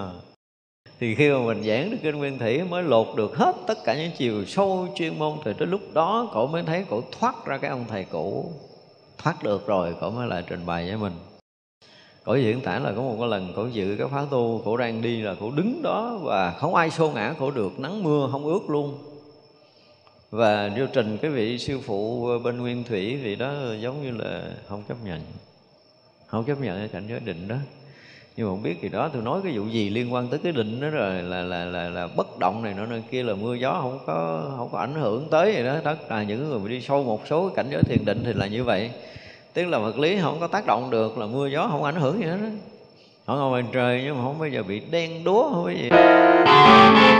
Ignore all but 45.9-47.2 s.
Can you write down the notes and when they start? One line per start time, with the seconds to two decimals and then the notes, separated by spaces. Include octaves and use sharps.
45.91 F3 E4 F4 A#4 D#5 F#5
46.46 D3 F#4 G#4 E6
46.65 G2 A3 C#4 G4 D6 D#6
46.96 G#3 C4 A5 B5 C#6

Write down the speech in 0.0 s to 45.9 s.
Thì khi mà mình giảng được kinh nguyên thủy mới lột được hết tất cả những chiều sâu chuyên môn thì tới lúc đó, cậu mới thấy cậu thoát ra cái ông thầy cũ thoát được rồi, cổ mới lại trình bày với mình. Cổ diễn tả là có một cái lần cổ dự cái phá tu, cổ đang đi là cổ đứng đó và không ai xô ngã, cổ được nắng mưa không ướt luôn. Và điều trình cái vị sư phụ bên nguyên thủy vị đó giống như là không chấp nhận, không chấp nhận cái cảnh giới định đó. Nhưng mà không biết gì đó, tôi nói cái vụ gì liên quan tới cái định đó rồi, là là là là bất động này nọ nơi kia, là mưa gió không có không có ảnh hưởng tới gì đó. Tất là những người mà đi sâu một số cảnh giới thiền định thì là như vậy tức là vật lý không có tác động được, là mưa gió không ảnh hưởng gì hết đó họ ngồi ngoài trời nhưng mà không bao giờ bị đen đúa, không có gì